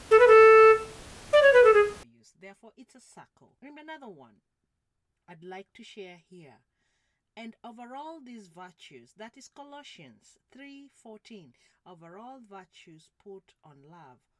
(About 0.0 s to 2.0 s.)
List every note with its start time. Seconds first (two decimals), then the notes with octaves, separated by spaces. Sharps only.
0.11 A4
0.19 B4
0.27 A4
1.33 D5
1.42 C#5
1.53 B4
1.64 A4
1.74 G#4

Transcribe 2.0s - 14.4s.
you. Therefore it's a circle. And another one i'd like to share here and over all these virtues that is colossians 3.14 over all virtues put on love